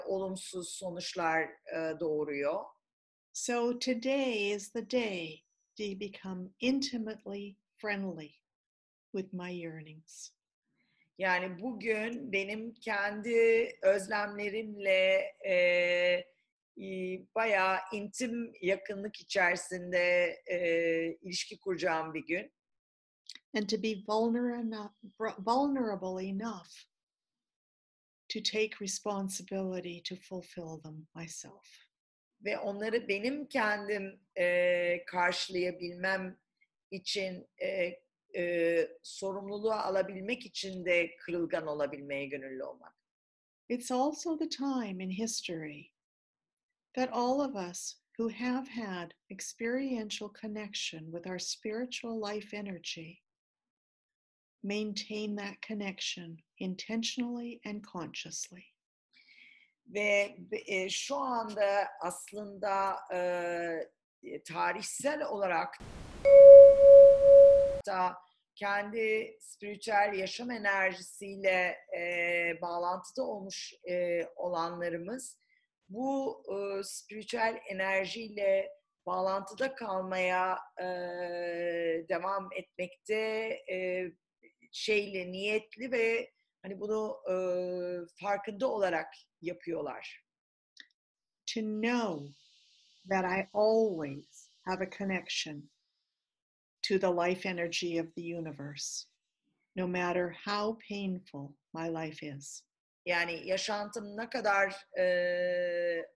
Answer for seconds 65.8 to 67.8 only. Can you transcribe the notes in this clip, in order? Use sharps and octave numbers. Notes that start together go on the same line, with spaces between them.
C#5